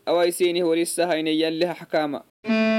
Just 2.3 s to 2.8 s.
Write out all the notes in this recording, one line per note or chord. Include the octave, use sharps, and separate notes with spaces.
A3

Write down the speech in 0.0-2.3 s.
awaysiinih walisahayne yallih axkaama